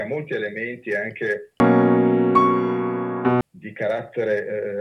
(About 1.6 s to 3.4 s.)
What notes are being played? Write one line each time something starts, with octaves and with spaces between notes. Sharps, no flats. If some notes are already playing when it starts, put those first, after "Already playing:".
Already playing: B2 F#3 A#3 C#4 C#6
C#6
B2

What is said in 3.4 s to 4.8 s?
di carattere eh,